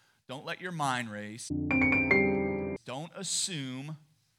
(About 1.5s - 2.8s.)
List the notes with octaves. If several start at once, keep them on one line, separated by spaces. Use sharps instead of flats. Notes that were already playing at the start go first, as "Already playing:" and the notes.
Already playing: F2 D3
C4 D7
C#7
D7
G3 C7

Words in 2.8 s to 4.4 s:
Don't assume.